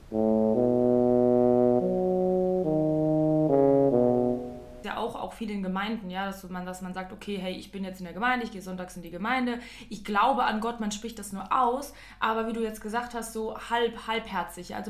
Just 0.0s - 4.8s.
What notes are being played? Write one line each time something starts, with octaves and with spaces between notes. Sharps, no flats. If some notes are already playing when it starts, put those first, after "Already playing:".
A2
B2
F#3
D#3
C#3
B2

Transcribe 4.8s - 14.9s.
ja auch, auch viel in Gemeinden, ja, dass man, dass man sagt, okay, hey, ich bin jetzt in der Gemeinde, ich gehe sonntags in die Gemeinde, ich glaube an Gott, man spricht das nur aus, aber wie du jetzt gesagt hast, so halb, halbherzig, also